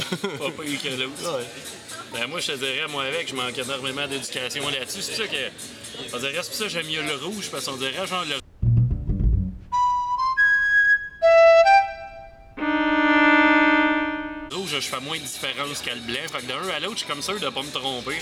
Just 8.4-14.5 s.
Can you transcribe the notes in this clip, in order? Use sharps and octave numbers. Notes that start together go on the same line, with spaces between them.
A#2 A#3
B2
D2
G1 G2
A1 D#2
F#2
B5
C6
G#6
E5
G5
D4 D#4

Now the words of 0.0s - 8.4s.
Pas pire que l'autre. Ben moi, je te dirais, moi avec, je manque énormément d'éducation là-dessus. C'est ça que. On dirait, c'est pour ça que j'aime mieux le rouge, parce qu'on dirait, genre, le